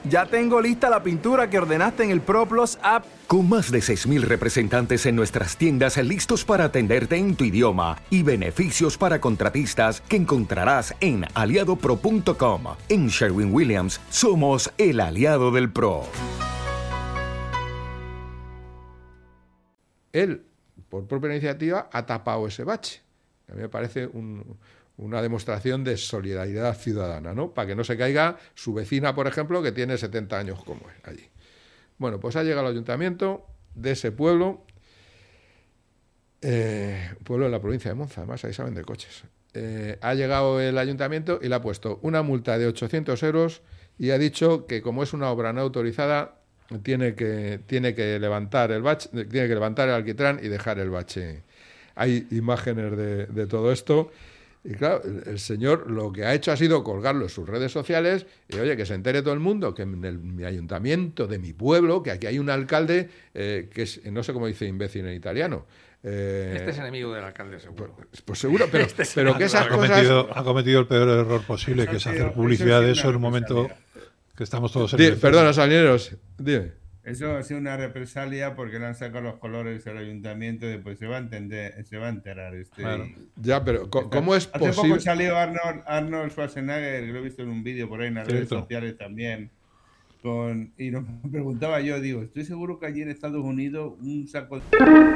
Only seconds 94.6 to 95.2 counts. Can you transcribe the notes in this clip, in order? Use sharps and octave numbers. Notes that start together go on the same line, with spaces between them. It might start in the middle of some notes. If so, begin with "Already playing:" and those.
A4
C4
D#4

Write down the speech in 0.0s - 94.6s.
Ya tengo lista la pintura que ordenaste en el ProPlus app. Con más de 6.000 representantes en nuestras tiendas listos para atenderte en tu idioma y beneficios para contratistas que encontrarás en aliadopro.com. En Sherwin Williams somos el aliado del PRO. Él, por propia iniciativa, ha tapado ese bache. A mí me parece un, una demostración de solidaridad ciudadana, ¿no? Para que no se caiga su vecina, por ejemplo, que tiene 70 años como él allí. Bueno, pues ha llegado al ayuntamiento de ese pueblo, eh, pueblo de la provincia de Monza, además ahí saben de coches. Eh, ha llegado el ayuntamiento y le ha puesto una multa de 800 euros y ha dicho que como es una obra no autorizada, tiene que, tiene que levantar el bache, tiene que levantar el alquitrán y dejar el bache. Hay imágenes de todo esto. Y claro, el, señor lo que ha hecho ha sido colgarlo en sus redes sociales y oye, que se entere todo el mundo que en el, mi ayuntamiento de mi pueblo, que aquí hay un alcalde eh, que es, no sé cómo dice imbécil en italiano. Eh, este es enemigo del alcalde, seguro. Pues, pues seguro, pero, este pero que esas ha cometido, Ha cometido el peor error posible, que es hacer publicidad de eso en un momento que estamos todos en Perdona, salineros, dime. Eso ha sido una represalia porque le han sacado los colores al ayuntamiento y después se va a entender, se va a enterar. Este, Ya, pero ¿cómo es posible? Hace poco salió Arnold, Arnold Schwarzenegger, que lo he visto en un vídeo por ahí en las redes sociales también. Con, y nos preguntaba yo, digo, estoy seguro que allí en Estados Unidos un saco